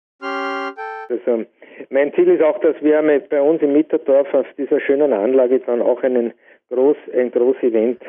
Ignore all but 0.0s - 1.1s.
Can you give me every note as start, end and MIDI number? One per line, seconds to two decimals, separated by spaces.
0.22 0.68 61
0.22 0.68 67
0.22 0.68 84
0.22 0.68 89
0.77 1.04 69
0.77 1.04 79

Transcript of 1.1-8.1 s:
also mein Ziel ist auch, dass wir mit bei uns im Mitterdorf auf dieser schönen Anlage dann auch einen groß, ein großes Event